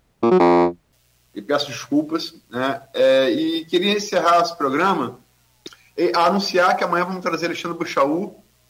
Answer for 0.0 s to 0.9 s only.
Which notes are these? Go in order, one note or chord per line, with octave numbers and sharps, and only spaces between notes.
A#2
F#3
F2